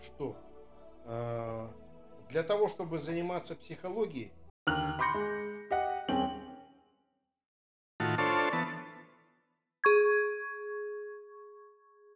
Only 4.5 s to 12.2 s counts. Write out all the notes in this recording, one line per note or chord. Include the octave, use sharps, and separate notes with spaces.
D#2 D3 A#5 F6 F#6 F#7
B5 C6 D6 G6 A#6 C#7
G#3
G4 D#5 F#5
D#1 C4 C#4 G#4 G5 F#7
A2 D#3 F4 F#4 A5
D4 F4 A4 C5 C#5 A5
E3 B3 A5
G#4 C#6 G#6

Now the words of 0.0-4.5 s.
Что а, для того, чтобы заниматься психологией,